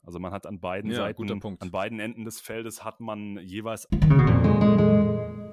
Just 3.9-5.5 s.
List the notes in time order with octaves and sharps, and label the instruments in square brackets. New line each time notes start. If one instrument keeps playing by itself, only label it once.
[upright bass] F3
D#3
C#3
B2
[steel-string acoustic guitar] F2 [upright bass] A#2
[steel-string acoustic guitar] G#3
G#3
G#3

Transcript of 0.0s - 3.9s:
Also man hat an beiden ja, Seiten, an beiden Enden des Feldes hat man jeweils